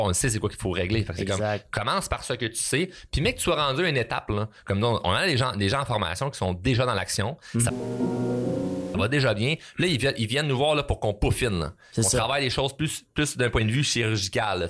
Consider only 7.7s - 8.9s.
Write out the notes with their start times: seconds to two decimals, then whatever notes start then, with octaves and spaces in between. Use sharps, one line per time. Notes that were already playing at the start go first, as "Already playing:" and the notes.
Already playing: B2 G3
7.80 A#4
8.00 B2 F#3 A#4
8.14 A#4
8.28 B4
8.42 F#2 D3 F#3 C5